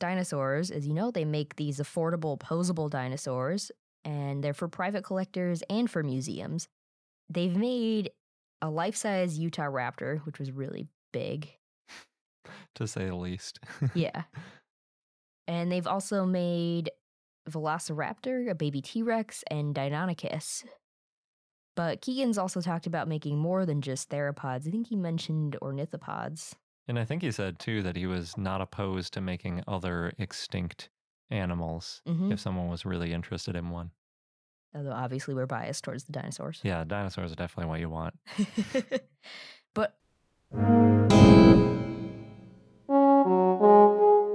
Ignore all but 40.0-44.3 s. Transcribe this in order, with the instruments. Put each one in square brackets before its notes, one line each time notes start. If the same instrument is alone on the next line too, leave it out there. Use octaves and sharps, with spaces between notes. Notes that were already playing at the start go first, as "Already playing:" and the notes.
[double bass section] G#2 A#3
[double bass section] F#1 B1 A2 [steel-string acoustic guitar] G#3 C4 E4
[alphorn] C#4
F#3
G#3
G#4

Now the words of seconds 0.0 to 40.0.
Dinosaurs, as you know, they make these affordable, posable dinosaurs, and they're for private collectors and for museums. They've made a life size Utahraptor, which was really big. To say the least. Yeah. and they've also made Velociraptor, a baby T Rex, and Deinonychus. But Keegan's also talked about making more than just theropods. I think he mentioned ornithopods. and I think he said too that he was not opposed to making other extinct animals Mhm. if someone was really interested in one. Although obviously we're biased towards the dinosaurs. Yeah, dinosaurs are definitely what you want. but